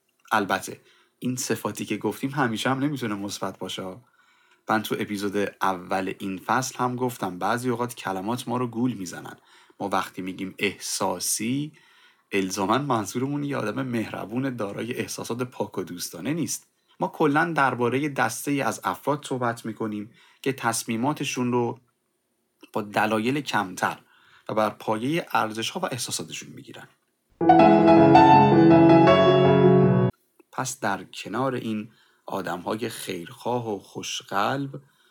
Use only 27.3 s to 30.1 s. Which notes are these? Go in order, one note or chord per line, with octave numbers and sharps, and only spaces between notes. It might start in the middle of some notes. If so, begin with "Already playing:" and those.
E3
F#5
G#3 E5 G#5
E3
E5 G#5
C#3
C#3 F#5 A5
G#3
E3
C#3 E5 G#5
F#3 E5 G#5
C#3 C#5 E5
F#3
C#3
F#3
B2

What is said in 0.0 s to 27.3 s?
البته این صفاتی که گفتیم همیشه هم نمی‌تونه مثبت باشه من تو اپیزود اول این فصل هم گفتم بعضی اوقات کلمات ما رو گول می‌زنن. ما وقتی میگیم احساسی الزاما منظورمون یه آدم مهربون دارای احساسات پاک و دوستانه نیست. ما کلا درباره دسته ای از افراد صحبت می‌کنیم که تصمیماتشون رو با دلایل کمتر و بر پایه ارزش ها و احساساتشون می‌گیرن.